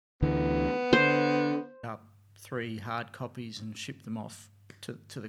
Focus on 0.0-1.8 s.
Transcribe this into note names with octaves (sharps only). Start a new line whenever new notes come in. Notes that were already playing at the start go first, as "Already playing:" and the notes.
D2 D3 E3 B3
D3 C5